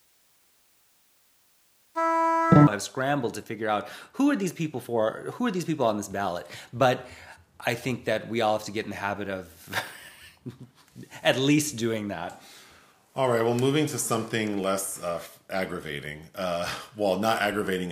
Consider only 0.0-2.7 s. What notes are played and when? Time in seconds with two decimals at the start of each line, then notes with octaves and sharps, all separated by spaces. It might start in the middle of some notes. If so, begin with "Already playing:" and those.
1.96 E4
2.52 D3 E3